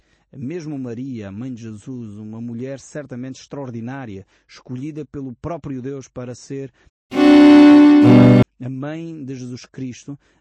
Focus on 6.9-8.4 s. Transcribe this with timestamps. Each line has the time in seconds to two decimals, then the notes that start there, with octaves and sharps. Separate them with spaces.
7.14 C4 D4 F#4
8.01 B2 G3